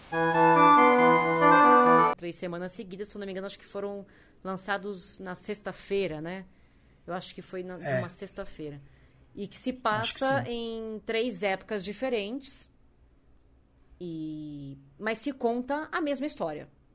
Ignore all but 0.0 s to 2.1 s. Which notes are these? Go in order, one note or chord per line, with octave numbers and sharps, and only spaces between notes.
E3 G#5
E3 A5
D4 D6
B3 C6
E3 C6
E3
D4 D5
C5
B3 D5
E3 D5
A4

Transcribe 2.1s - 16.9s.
Três semanas seguidas, se não me engano, acho que foram lançados na sexta-feira, né? Eu acho que foi na, é. uma sexta-feira. E que se passa que em três épocas diferentes. E mas se conta a mesma história.